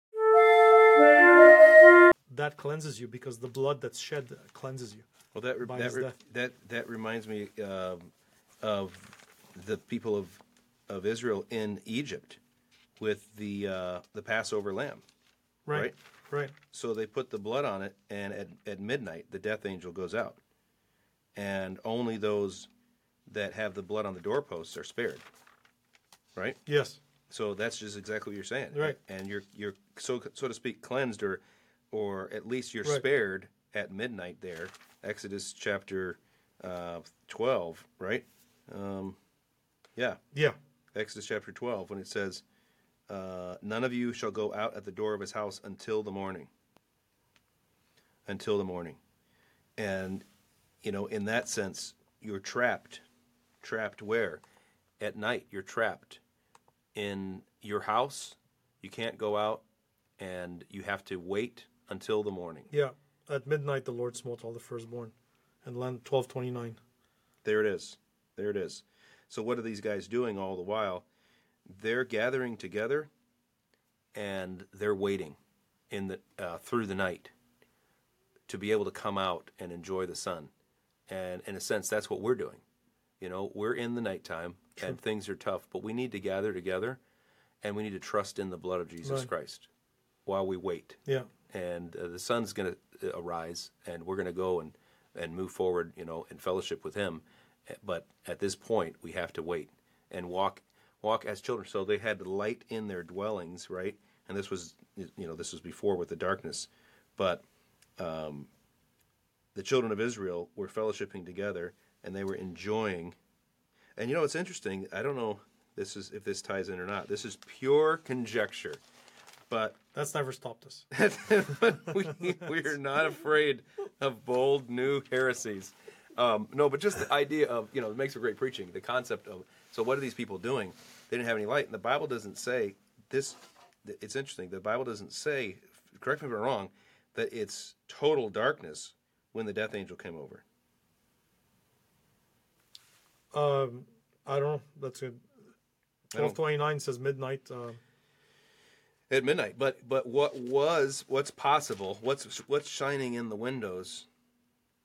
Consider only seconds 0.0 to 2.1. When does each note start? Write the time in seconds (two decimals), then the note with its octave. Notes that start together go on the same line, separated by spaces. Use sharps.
0.13 A4
0.35 F5
0.56 A4
0.76 F5
0.96 D4
1.18 F4
1.38 D#5
1.58 D#5
1.80 F4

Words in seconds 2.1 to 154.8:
that cleanses you because the blood that's shed cleanses you. Well, that re- that, re- that that reminds me um, of the people of of Israel in Egypt with the uh, the Passover lamb. Right. Right. So they put the blood on it, and at, at midnight, the death angel goes out. And only those that have the blood on the doorposts are spared. Right? Yes. So that's just exactly what you're saying. Right. And you're, you're so, so to speak, cleansed, or, or at least you're Right. spared at midnight there. Exodus chapter uh, 12, right? Um, yeah. Yeah. Exodus chapter 12, when it says, uh, None of you shall go out at the door of his house until the morning. Until the morning. And, you know, in that sense, you're trapped. Trapped where? At night, you're trapped in your house. You can't go out, and you have to wait until the morning. Yeah. At midnight, the Lord smote all the firstborn. And land 1229. There it is. There it is. So what are these guys doing all the while? They're gathering together and they're waiting in the uh, through the night to be able to come out and enjoy the sun. And in a sense, that's what we're doing. You know, we're in the nighttime and things are tough, but we need to gather together and we need to trust in the blood of Jesus Right. Christ while we wait Yeah. and uh, the sun's going to arise and we're going to go and, and move forward you know in fellowship with him Uh, but at this point we have to wait and walk walk as children. So they had light in their dwellings right? And this was you know this was before with the darkness. But um, the children of israel were fellowshipping together and they were enjoying. And you know it's interesting. I don't know this is if this ties in or not. This is pure conjecture. But That's never stopped us. we, we're not afraid of bold new heresies. Um, no, but just the idea of, you know, it makes for great preaching. The concept of, so what are these people doing? They didn't have any light. And the Bible doesn't say this, it's interesting. The Bible doesn't say, correct me if I'm wrong, that it's total darkness when the death angel came over. Um, I don't know. That's good. 1229 says midnight. Uh, At midnight. But, but what was, what's possible, what's, what's shining in the windows